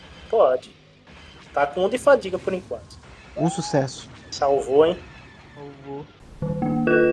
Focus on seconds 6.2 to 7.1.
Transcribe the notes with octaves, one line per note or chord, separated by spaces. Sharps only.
D#3
A#3
F4 B4 F#6 E7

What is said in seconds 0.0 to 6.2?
Pode. Tá com um de fadiga por enquanto. Um sucesso. Salvou, hein? Salvou.